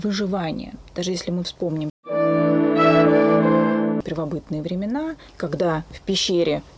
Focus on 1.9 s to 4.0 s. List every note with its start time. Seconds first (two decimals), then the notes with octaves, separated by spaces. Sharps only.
2.09 E3 A3 D4 D5
2.77 E5
3.10 D5
3.44 C5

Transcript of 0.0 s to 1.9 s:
выживания. Даже если мы вспомним